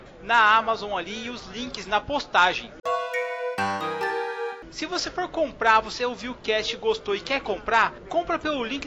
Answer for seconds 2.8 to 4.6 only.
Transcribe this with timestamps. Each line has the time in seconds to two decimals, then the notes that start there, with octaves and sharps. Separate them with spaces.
2.85 B4 E5 F5 C#6
3.14 A#6 C#7 D7
3.58 G2 G5 G6 E7
3.81 E3 A#4 G5 G#5 D#6
4.01 G4 A5 A6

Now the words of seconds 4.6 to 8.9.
Se você for comprar, você ouviu o cast, gostou e quer comprar, compra pelo link